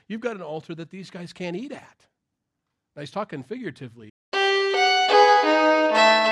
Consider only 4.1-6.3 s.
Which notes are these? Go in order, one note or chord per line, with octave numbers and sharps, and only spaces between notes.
G4
F#5
G#4 B4
D#4
A3 E5